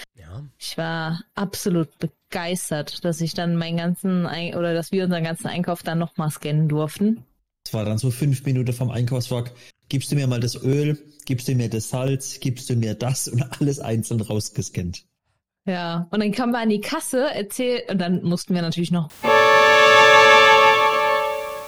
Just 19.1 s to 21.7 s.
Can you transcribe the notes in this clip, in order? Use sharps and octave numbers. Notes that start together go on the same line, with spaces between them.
A4 C#5 D5